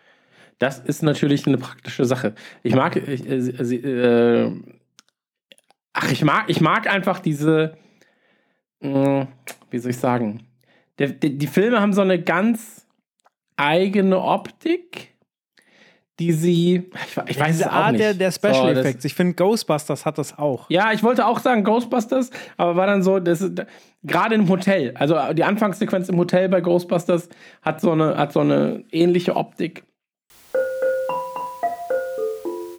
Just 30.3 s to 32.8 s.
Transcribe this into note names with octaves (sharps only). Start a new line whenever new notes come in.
C5
C5
B5
B5
F5
C5
A4
F4